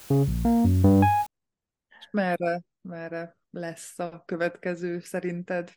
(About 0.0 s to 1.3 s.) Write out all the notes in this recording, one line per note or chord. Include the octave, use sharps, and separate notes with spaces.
C#3
A#1
A#3
F#2
G2
G#5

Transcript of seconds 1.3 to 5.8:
És merre merre lesz a következő szerinted?